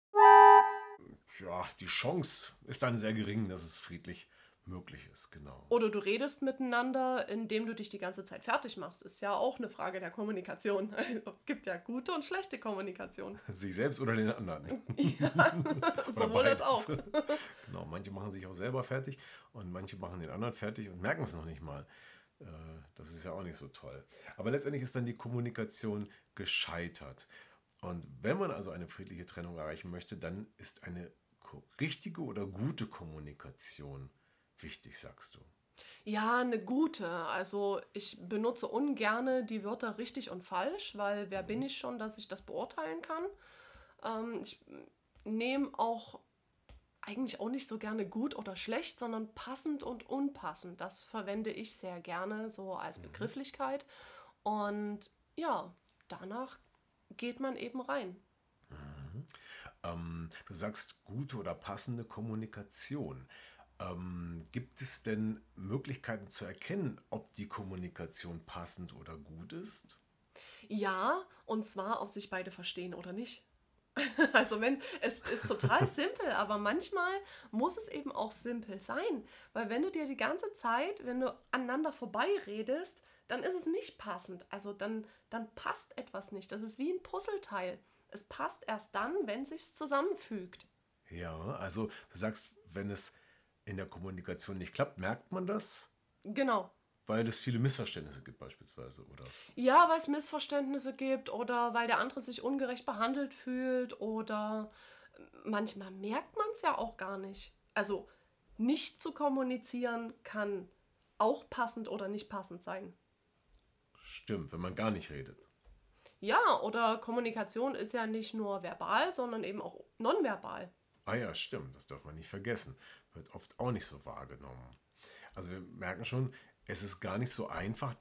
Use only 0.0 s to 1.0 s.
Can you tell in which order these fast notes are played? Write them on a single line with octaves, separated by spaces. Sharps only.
G#4 A5 B5 G5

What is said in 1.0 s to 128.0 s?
ja, die Chance ist dann sehr gering, dass es friedlich möglich ist, genau. Oder du redest miteinander, indem du dich die ganze Zeit fertig machst. Ist ja auch eine Frage der Kommunikation. Also, gibt ja gute und schlechte Kommunikation. Sich selbst oder den anderen. ja, sowohl als auch. genau, manche machen sich auch selber fertig und manche machen den anderen fertig und merken es noch nicht mal. Äh, das ist ja auch nicht so toll. Aber letztendlich ist dann die Kommunikation gescheitert. Und wenn man also eine friedliche Trennung erreichen möchte, dann ist eine richtige oder gute Kommunikation wichtig, sagst du? Ja, eine gute. Also ich benutze ungerne die Wörter richtig und falsch, weil wer bin ich schon, dass ich das beurteilen kann. Ähm, ich nehme auch eigentlich auch nicht so gerne gut oder schlecht, sondern passend und unpassend. Das verwende ich sehr gerne so als mhm. Begrifflichkeit. Und ja, danach geht man eben rein. Mhm. Ähm, du sagst gute oder passende Kommunikation. Ähm, gibt es denn Möglichkeiten zu erkennen, ob die Kommunikation passend oder gut ist? Ja, und zwar, ob sich beide verstehen oder nicht. Also wenn, es ist total simpel, aber manchmal muss es eben auch simpel sein. Weil wenn du dir die ganze Zeit, wenn du aneinander vorbeiredest, dann ist es nicht passend. Also dann, dann passt etwas nicht. Das ist wie ein Puzzleteil. Es passt erst dann, wenn es sich zusammenfügt. Ja, also du sagst, wenn es in der Kommunikation nicht klappt, merkt man das? Genau. Weil es viele Missverständnisse gibt beispielsweise, oder? Ja, weil es Missverständnisse gibt oder weil der andere sich ungerecht behandelt fühlt oder manchmal merkt man es ja auch gar nicht. Also nicht zu kommunizieren kann auch passend oder nicht passend sein. Stimmt, wenn man gar nicht redet. Ja, oder Kommunikation ist ja nicht nur verbal, sondern eben auch nonverbal. Ah ja, stimmt, das darf man nicht vergessen. Wird oft auch nicht so wahrgenommen. Also wir merken schon, es ist gar nicht so einfach,